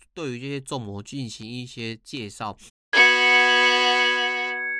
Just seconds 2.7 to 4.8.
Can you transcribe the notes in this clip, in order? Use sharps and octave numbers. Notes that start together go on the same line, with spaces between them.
B3 F#4 G#6 C#7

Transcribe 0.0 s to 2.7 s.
对于这些重模进行一些介绍。